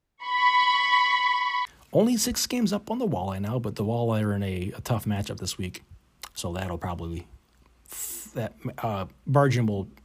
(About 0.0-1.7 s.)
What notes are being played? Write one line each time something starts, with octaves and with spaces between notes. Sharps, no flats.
B5 C#6